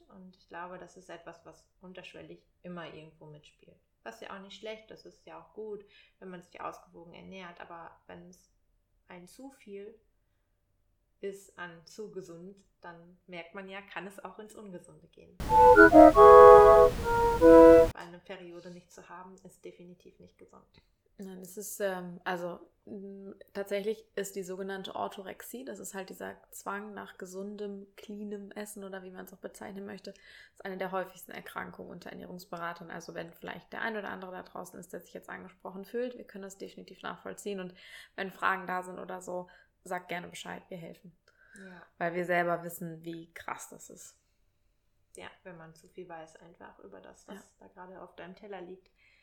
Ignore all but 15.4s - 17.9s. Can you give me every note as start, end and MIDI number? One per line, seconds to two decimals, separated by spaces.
15.52 15.74 71
15.52 15.74 81
15.75 15.86 64
15.75 15.86 68
15.75 15.86 89
15.75 15.86 90
15.92 16.08 63
15.92 16.08 73
15.92 16.08 76
15.92 16.08 77
16.15 16.84 68
16.15 16.84 71
16.15 16.84 76
16.15 16.84 85
16.99 17.37 70
17.40 17.80 64
17.40 17.80 71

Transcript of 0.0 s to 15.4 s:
Und ich glaube, das ist etwas, was unterschwellig immer irgendwo mitspielt. Was ja auch nicht schlecht ist, ist ja auch gut, wenn man sich ausgewogen ernährt. Aber wenn es ein zu viel ist an zu gesund, dann merkt man ja, kann es auch ins Ungesunde gehen.